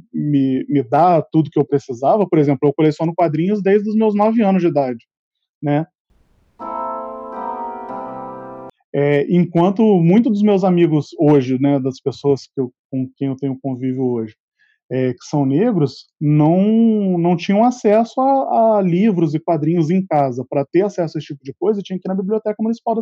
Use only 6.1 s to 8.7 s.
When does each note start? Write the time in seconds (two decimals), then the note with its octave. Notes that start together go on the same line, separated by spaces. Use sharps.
6.59 A#3 C4 E4 A4
7.32 A#3 B3 G4
7.89 C3 G3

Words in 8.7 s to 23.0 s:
É, enquanto muitos dos meus amigos hoje, né, das pessoas que eu, com quem eu tenho convívio hoje, é, que são negros, não, não tinham acesso a, a livros e quadrinhos em casa. Para ter acesso a esse tipo de coisa, tinha que ir na biblioteca municipal da